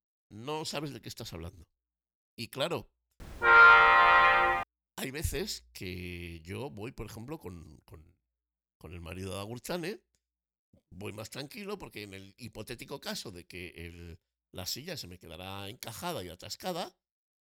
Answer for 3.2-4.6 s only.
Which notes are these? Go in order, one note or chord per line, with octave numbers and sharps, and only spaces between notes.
A#2 F3 C4 A#4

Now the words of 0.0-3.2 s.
no sabes de qué estás hablando. Y claro,